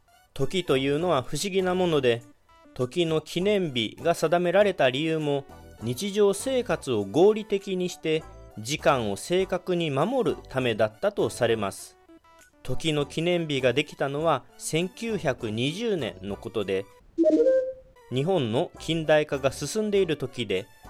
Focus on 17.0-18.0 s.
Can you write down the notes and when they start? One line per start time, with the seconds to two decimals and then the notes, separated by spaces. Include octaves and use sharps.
17.18 E4
17.25 D#5
17.31 D#4
17.38 A#4
17.44 C5